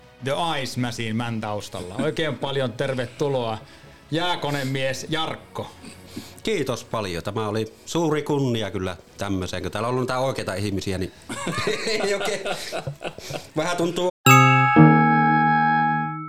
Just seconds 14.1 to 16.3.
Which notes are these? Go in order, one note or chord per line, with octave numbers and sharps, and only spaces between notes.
C3 G#5 D#6 E6 C#7 E7 F7
D#3 A#3 D#4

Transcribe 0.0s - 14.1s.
The Ice Machine Man taustalla. Oikein paljon tervetuloa jääkonemies Jarkko. Kiitos paljon. Tämä oli suuri kunnia kyllä tämmöiseen. Kun täällä on ollut näitä oikeita ihmisiä, niin ei oikein. Vähän tuntuu